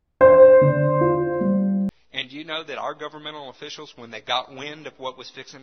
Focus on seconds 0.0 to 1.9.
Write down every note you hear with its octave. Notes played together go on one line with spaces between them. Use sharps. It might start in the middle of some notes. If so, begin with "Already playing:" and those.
D4 C5
D3
F4
G3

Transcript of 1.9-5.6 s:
And you know that our governmental officials, when they got wind of what was fixing